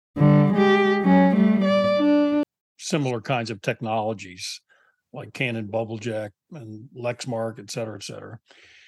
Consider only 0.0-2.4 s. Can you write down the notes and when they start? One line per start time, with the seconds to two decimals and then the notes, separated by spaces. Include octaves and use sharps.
0.17 D3 G3
0.54 G#3 G4
1.02 F#3 C#4
1.35 G3 A3
1.64 D5
1.98 D4